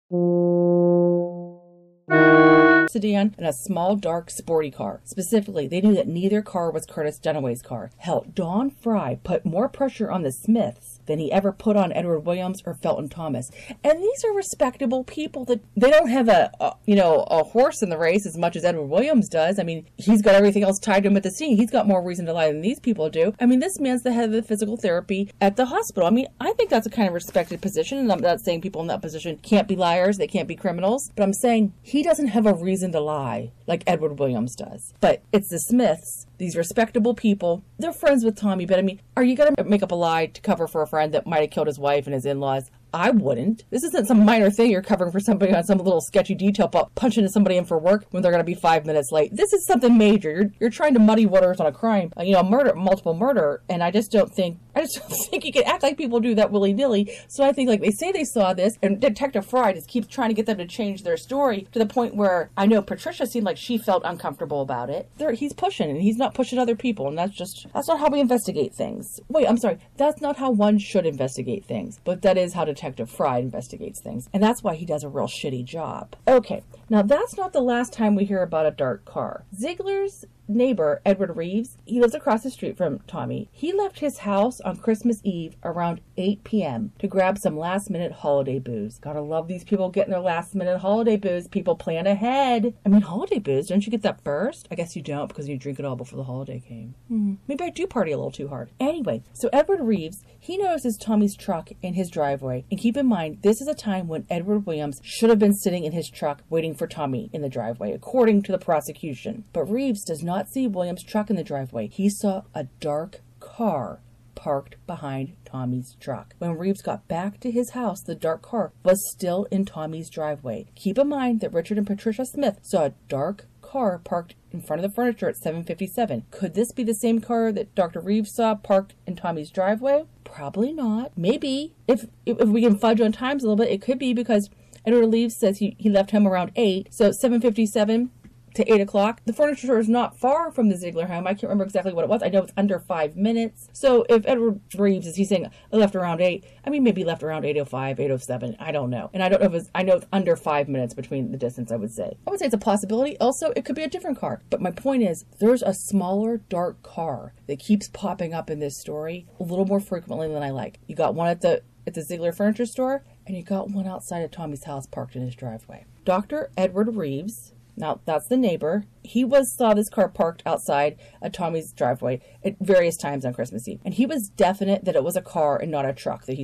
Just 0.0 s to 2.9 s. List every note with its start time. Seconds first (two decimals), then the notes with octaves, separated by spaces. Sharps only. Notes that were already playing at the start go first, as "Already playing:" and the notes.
0.13 F3
2.11 D#3 E4 F#4